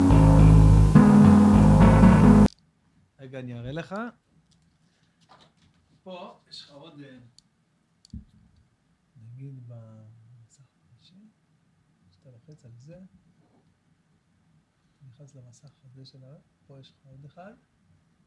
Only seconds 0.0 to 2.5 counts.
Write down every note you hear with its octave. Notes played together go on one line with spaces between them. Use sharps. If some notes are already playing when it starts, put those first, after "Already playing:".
Already playing: F#2 A3 C#4
G#1
G#1
F#2
D3 G#3 B3
F#2
G#1
G#1 F#3 A3
F#3 A3
G#1
G#3 B3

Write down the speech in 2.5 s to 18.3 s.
רגע, אני אראה לך. פה יש לך עוד... אה, נגיד במסך השלישי, כשאתה לוחץ על זה, נכנס למסך הזה של ה... פה יש לך עוד אחד.